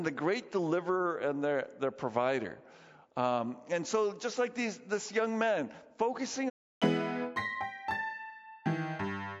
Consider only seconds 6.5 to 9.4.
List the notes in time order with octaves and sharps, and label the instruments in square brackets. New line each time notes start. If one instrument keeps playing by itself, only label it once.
[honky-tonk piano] E3 G#3 B3 B4 E5 F#7
C6 A#6 B6
G5
A5 A6
D#3 E3
G2